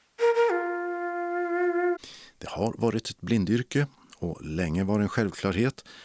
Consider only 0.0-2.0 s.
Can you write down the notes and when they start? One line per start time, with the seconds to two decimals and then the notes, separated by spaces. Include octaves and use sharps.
0.20 A#4
0.35 A#4
0.50 F4